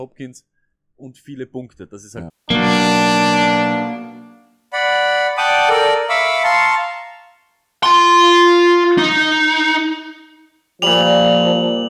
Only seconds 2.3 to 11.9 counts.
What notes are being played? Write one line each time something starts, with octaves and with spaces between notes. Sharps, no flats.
B2 F#3 A#3 B3 D4 F#4
D5 F#5 B5
D5 F#5 G5 A5 D6 D#6
A4 A#4 D5
E5 F5 B5 C#6 D6 E6
F5 A5 A#5 C6 C#6
F4 C6
D#4
A#2 F3 G3 F7 F#7